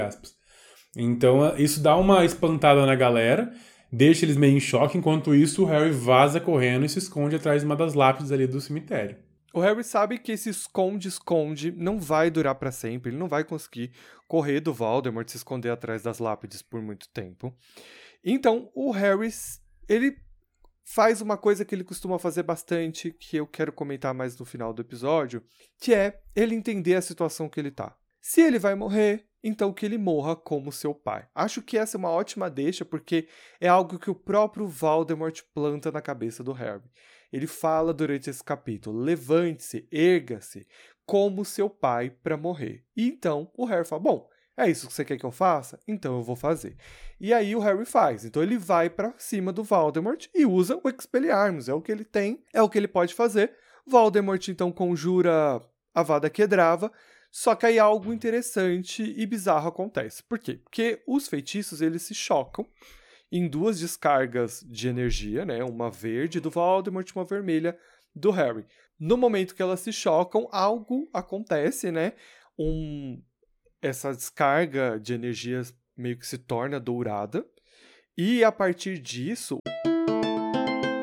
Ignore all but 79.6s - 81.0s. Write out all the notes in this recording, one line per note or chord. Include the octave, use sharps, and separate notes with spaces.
E5
E4
A3
A5
A4
C4
C6
C5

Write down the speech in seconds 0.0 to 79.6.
aspas. Então, isso dá uma espantada na galera, deixa eles meio em choque, enquanto isso o Harry vaza correndo e se esconde atrás de uma das lápides ali do cemitério. O Harry sabe que esse esconde-esconde não vai durar para sempre, ele não vai conseguir correr do Voldemort, se esconder atrás das lápides por muito tempo. Então, o Harry ele faz uma coisa que ele costuma fazer bastante, que eu quero comentar mais no final do episódio, que é ele entender a situação que ele tá. Se ele vai morrer, então que ele morra como seu pai. Acho que essa é uma ótima deixa, porque é algo que o próprio Voldemort planta na cabeça do Harry. Ele fala durante esse capítulo: levante-se, erga-se, como seu pai para morrer. E então o Harry fala: bom, é isso que você quer que eu faça? Então eu vou fazer. E aí o Harry faz. Então ele vai para cima do Voldemort e usa o Expelliarmus. É o que ele tem, é o que ele pode fazer. Voldemort então conjura a Vada Quedrava. Só que aí algo interessante e bizarro acontece. Por quê? Porque os feitiços eles se chocam em duas descargas de energia, né? Uma verde do Voldemort e uma vermelha do Harry. No momento que elas se chocam, algo acontece, né? Um essa descarga de energias meio que se torna dourada. E a partir disso,